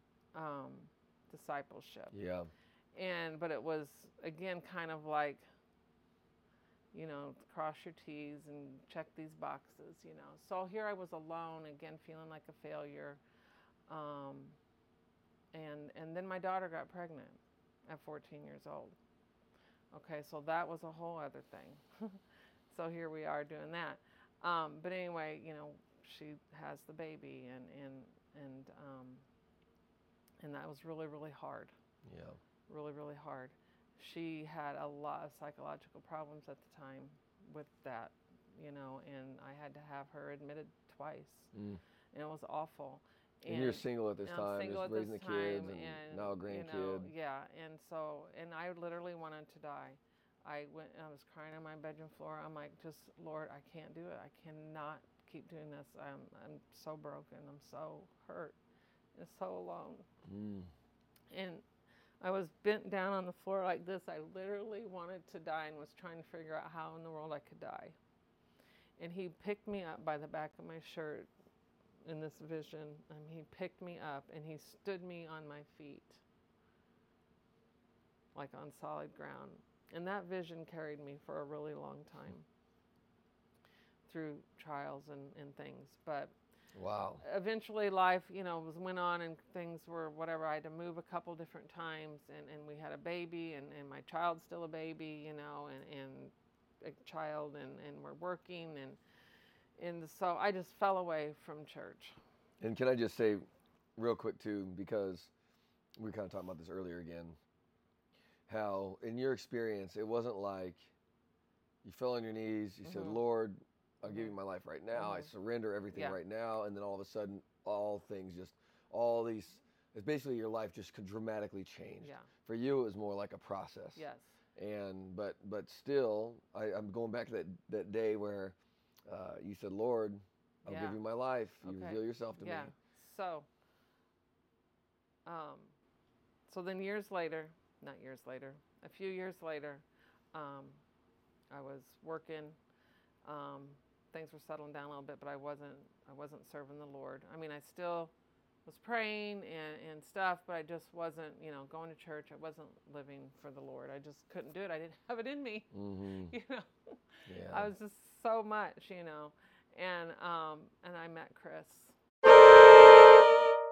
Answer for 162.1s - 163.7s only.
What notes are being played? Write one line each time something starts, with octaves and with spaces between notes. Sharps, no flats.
A4 A#4 C5 D5 D#5